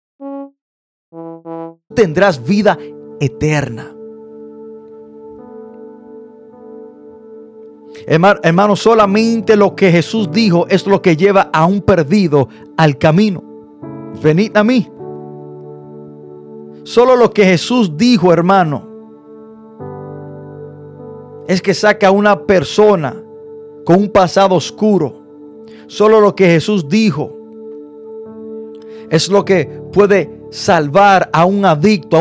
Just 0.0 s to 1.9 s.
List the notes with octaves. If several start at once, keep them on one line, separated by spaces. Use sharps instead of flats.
C#4
E3
E3